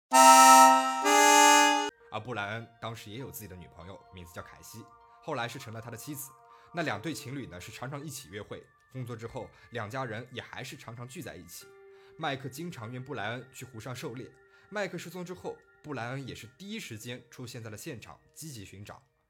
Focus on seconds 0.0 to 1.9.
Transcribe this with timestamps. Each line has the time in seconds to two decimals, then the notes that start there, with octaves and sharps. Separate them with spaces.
0.14 C4 E5 A#5
1.05 D4 G#4